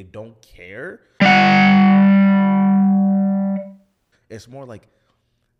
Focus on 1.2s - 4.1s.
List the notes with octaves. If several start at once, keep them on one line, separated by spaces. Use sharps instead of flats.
G3 F#5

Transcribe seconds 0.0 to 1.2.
don't care